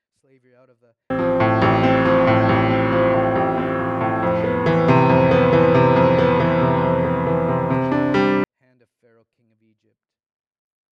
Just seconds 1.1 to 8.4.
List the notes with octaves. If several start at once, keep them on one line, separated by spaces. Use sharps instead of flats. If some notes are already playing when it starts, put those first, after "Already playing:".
Already playing: A1 C4
F3
A2
A1
C4
F3
A2
A1
C4
F3
A2
A1
C4
F3
A2
F2
B3
E3
C3
F2
B3
E3
C3
F2
B3
E3
C3
F2
B3
E3
C3
C3
D4
G3